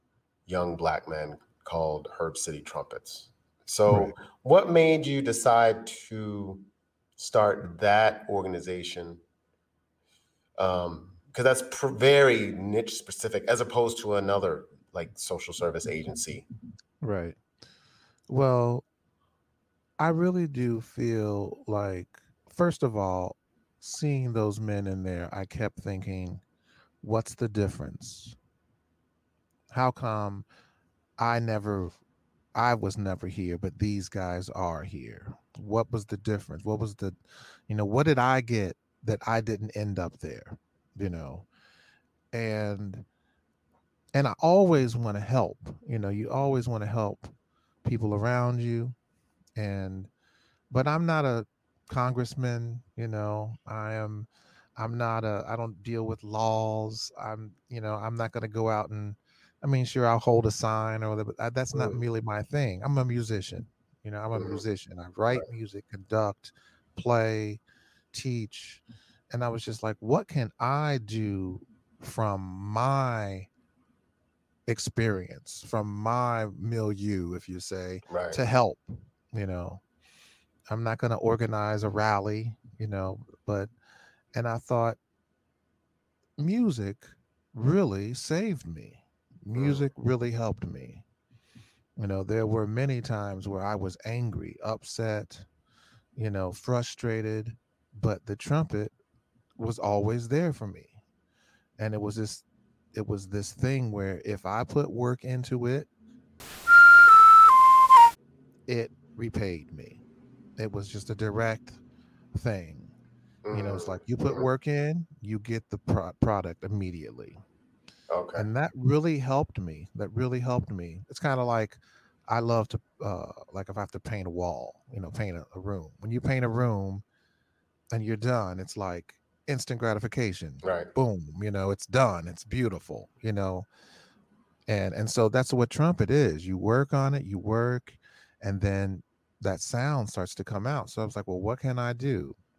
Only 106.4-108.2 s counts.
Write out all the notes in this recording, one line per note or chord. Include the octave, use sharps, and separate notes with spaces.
F6
E6
C6
C6
A#5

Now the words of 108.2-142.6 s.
it repaid me. It was just a direct thing. You know it's Mhm. like you put Mhm. work in you get the pro- product immediately. Okay. and that really helped me. That really helped me. It's kind of like i love to uh like if i have to paint a wall you know paint a, a room. When you paint a room and you're done it's like instant gratification. Right. boom you know it's done. It's beautiful you know and and so that's what trumpet is. You work on it you work and then that sound starts to come out. So i was like well what can i do?